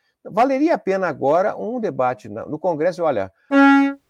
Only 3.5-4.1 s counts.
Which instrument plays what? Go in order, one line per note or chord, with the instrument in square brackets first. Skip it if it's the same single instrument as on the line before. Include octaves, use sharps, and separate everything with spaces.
[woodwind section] C#4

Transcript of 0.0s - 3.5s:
Valeria a pena agora um debate no Congresso, olha,